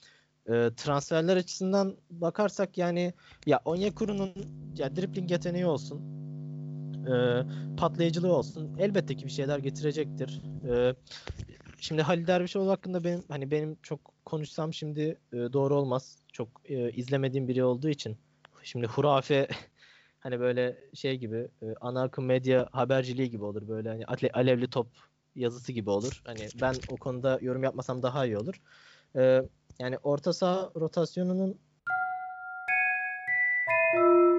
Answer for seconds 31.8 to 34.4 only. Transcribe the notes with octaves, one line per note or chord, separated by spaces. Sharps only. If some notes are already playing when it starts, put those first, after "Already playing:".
F#5 F6
F#5 G#6 C#7 D#7
B6
E5 B5 A6 C7 D#7
F4 D#5 E6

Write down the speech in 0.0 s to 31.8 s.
E, transferler açısından bakarsak yani ya Onyekuru'nun ya dribbling yeteneği olsun e, patlayıcılığı olsun elbette ki bir şeyler getirecektir. E, şimdi Halil Dervişoğlu hakkında benim hani benim çok konuşsam şimdi e, doğru olmaz. Çok e, izlemediğim biri olduğu için. Şimdi hurafe hani böyle şey gibi e, ana akım medya haberciliği gibi olur böyle hani alevli top yazısı gibi olur. Hani ben o konuda yorum yapmasam daha iyi olur. E, yani orta saha rotasyonunun